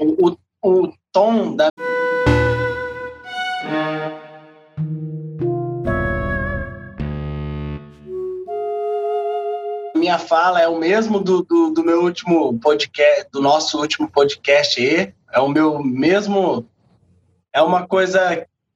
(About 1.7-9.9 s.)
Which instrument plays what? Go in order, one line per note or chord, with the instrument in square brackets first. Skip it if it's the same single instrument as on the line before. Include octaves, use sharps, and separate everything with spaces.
[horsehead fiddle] B4
[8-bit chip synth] D#2 A#2 D4
[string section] F#5
D#3
[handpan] D#3 E3
C3 D#4 F4
[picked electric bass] D#1 B1 G2 [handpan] B3 E5 [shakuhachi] C#5
[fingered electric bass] D2
[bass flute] F#4
[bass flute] G#4 [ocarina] F5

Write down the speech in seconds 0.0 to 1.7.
o, o tom da